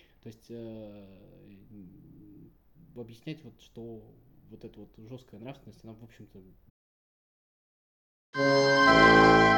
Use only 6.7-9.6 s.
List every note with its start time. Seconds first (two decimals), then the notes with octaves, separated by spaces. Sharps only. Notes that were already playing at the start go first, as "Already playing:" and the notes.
8.37 C#3 C6 G6
8.87 A1 E5 G5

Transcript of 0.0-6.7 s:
То есть э, объяснять вот, что вот эта вот жесткая нравственность, она, в общем-то,